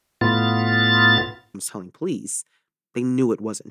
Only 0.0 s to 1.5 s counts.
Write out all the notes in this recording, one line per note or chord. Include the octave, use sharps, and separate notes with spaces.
A2 B3 F4 A6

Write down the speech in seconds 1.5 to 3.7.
was telling police, they knew it wasn't